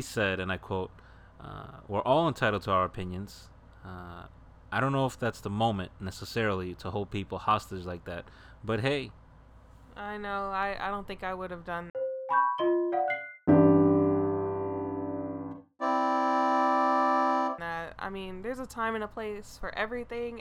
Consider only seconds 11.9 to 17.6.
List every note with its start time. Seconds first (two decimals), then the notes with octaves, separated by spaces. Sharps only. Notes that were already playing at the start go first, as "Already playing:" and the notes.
11.95 C5
12.29 G#5 B5 C#6 G6
12.58 F4 D#5 C6 G7
12.92 D5 F5 F#5
13.08 F#6 C7
13.47 A1 G2 D4 G4
15.81 C4 E4 D5